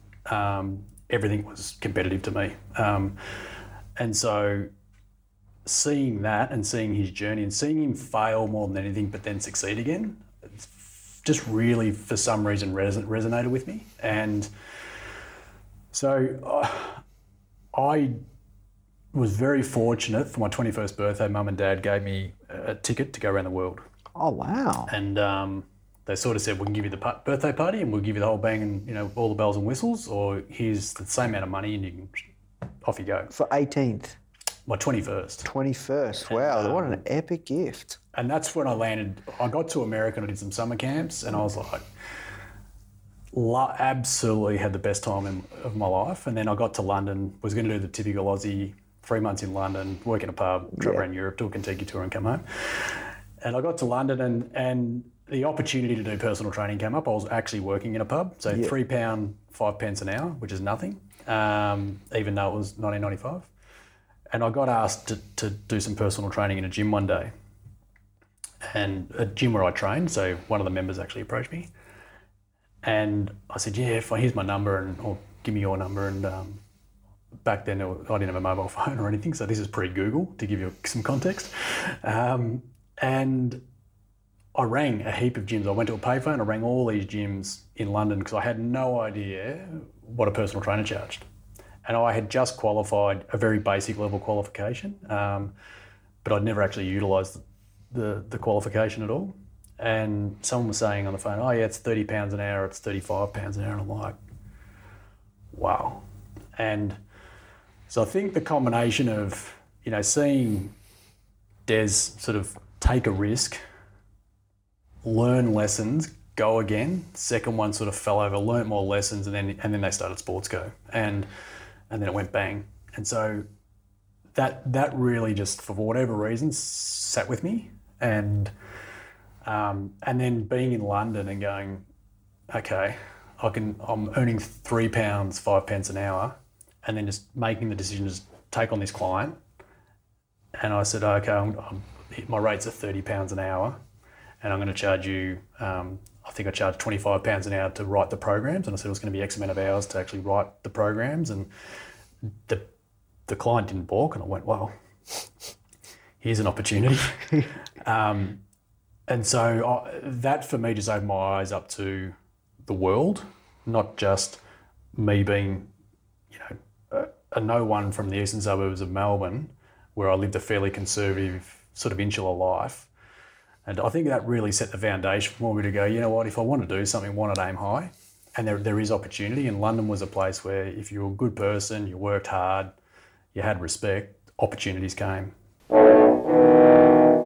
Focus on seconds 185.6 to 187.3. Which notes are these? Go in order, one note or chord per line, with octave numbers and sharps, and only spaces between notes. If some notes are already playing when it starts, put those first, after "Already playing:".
B1 A2
B2 D#3 E3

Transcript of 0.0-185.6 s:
Um, everything was competitive to me. Um, and so seeing that and seeing his journey and seeing him fail more than anything, but then succeed again, it's just really, for some reason, reson- resonated with me. And so uh, I was very fortunate for my 21st birthday. Mum and dad gave me a ticket to go around the world. Oh, wow. And um, they sort of said, we can give you the birthday party and we'll give you the whole bang and, you know, all the bells and whistles, or here's the same amount of money and you can, off you go. For 18th, My 21st. 21st. Wow, what an epic gift. And that's when I landed. I got to America and I did some summer camps, and I was like, absolutely had the best time in, of my life. And then I got to London, was going to do the typical Aussie three months in London, work in a pub, travel Yeah. around Europe, do a Contiki tour, and come home. And I got to London, and and the opportunity to do personal training came up. I was actually working in a pub, so three pound five pence an hour, which is nothing, um, even though it was 1995. And I got asked to, to do some personal training in a gym one day and a gym where I trained. So one of the members actually approached me, and I said, "Yeah, fine, here's my number, and or give me your number." And um, back then, I didn't have a mobile phone or anything, so this is pre-Google to give you some context. Um, and I rang a heap of gyms. I went to a payphone. I rang all these gyms in London because I had no idea what a personal trainer charged, and I had just qualified a very basic level qualification, um, but I'd never actually utilised the, the qualification at all. And someone was saying on the phone, "Oh yeah, it's thirty pounds an hour. It's thirty-five pounds an hour." And I'm like, "Wow!" And so I think the combination of you know seeing Des sort of take a risk, learn lessons, go again. Second one sort of fell over, learnt more lessons, and then and then they started Sportsco, and and then it went bang. And so that that really just for whatever reason sat with me, and um, and then being in London and going, okay, I can I'm earning three pounds five pence an hour, and then just making the decision to take on this client. And I said, okay, I'm, I'm, my rates are thirty pounds an hour, and I'm going to charge you. Um, I think I charged twenty five pounds an hour to write the programs, and I said it was going to be X amount of hours to actually write the programs, and the the client didn't balk, and I went, well, here's an opportunity. um, and so I, that for me just opened my eyes up to the world, not just me being, a, no one from the eastern suburbs of Melbourne, where I lived a fairly conservative sort of insular life. And I think that really set the foundation for me to go, you know what, if I want to do something, want to aim high? And there, there is opportunity. And London was a place where if you were a good person, you worked hard, you had respect, opportunities came.